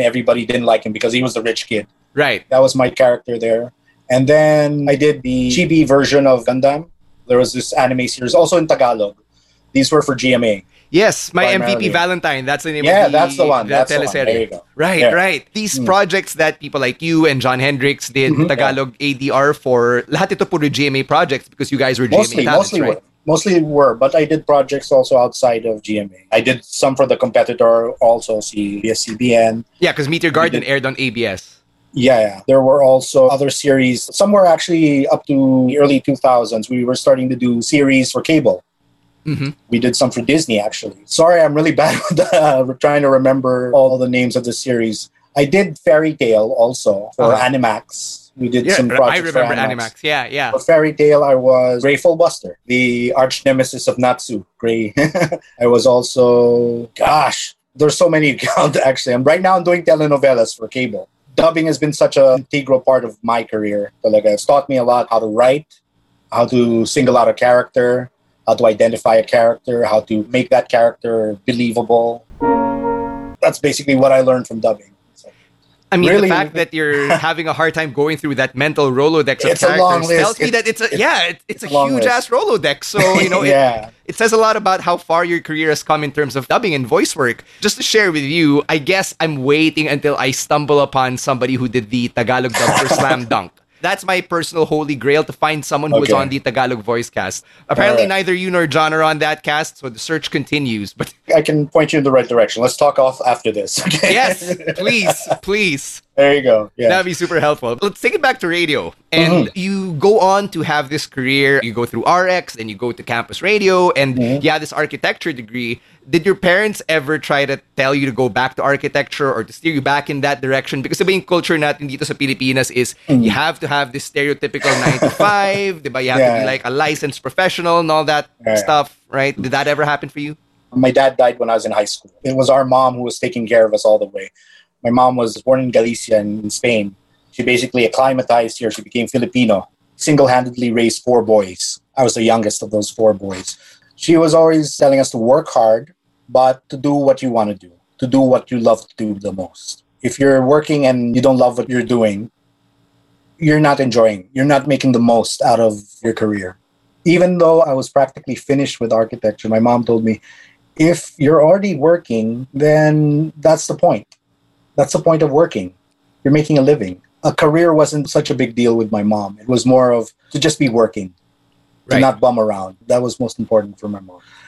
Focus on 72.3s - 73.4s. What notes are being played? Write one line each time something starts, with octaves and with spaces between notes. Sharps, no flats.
C#3 A#3 C#4 A#4
A#4